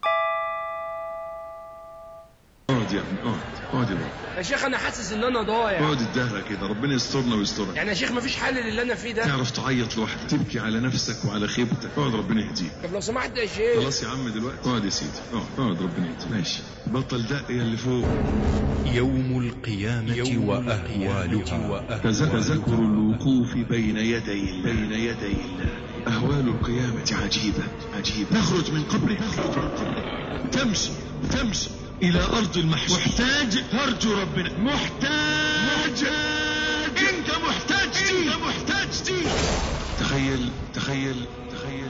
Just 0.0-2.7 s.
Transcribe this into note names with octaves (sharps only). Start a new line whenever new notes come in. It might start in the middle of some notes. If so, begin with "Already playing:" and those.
E5 G#5 D6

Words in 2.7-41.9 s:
اقعد يا ابني اقعد اقعد يا ابني يا شيخ أنا حاسس إن أنا ضايع. اقعد الدهرة كده. ربنا يسترنا ويسترك. يعني يا شيخ مفيش حل للي أنا فيه ده؟ تعرف تعيط لوحدك. تبكي على نفسك وعلى خيبتك. اقعد ربنا يهديك. طب لو سمحت يا شيخ. خلاص يا عم دلوقتي. اقعد يا سيدي. اقعد اقعد ربنا يهديك. ماشي. بطل دق يا اللي فوق. يوم القيامة وأهوالها. تذكر الوقوف بين يدي بين يدي الله. أهوال القيامة عجيبة عجيبة. تخرج من قبرك. تمشي تمشي. إلى أرض المحشر محتاج ترجو ربنا. محتاج. أنت محتاج. أنت محتاج. تخيل تخيل تخيل.